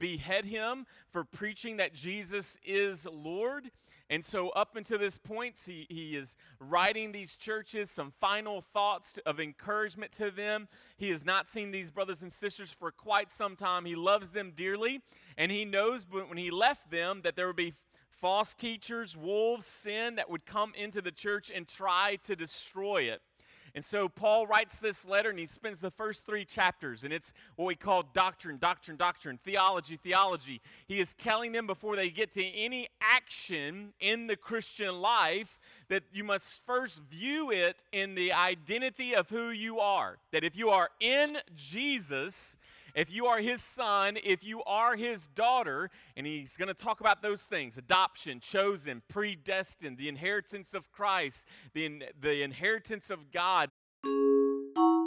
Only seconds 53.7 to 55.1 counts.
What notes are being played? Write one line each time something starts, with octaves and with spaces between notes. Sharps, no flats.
C#4 G#4
E4 F#5 A#5 C#6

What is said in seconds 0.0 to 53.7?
behead him for preaching that Jesus is Lord. And so, up until this point, he, he is writing these churches some final thoughts of encouragement to them. He has not seen these brothers and sisters for quite some time. He loves them dearly, and he knows when he left them that there would be false teachers, wolves, sin that would come into the church and try to destroy it. And so Paul writes this letter and he spends the first three chapters, and it's what we call doctrine, doctrine, doctrine, theology, theology. He is telling them before they get to any action in the Christian life that you must first view it in the identity of who you are. That if you are in Jesus, if you are his son, if you are his daughter, and he's going to talk about those things adoption, chosen, predestined, the inheritance of Christ, the, the inheritance of God,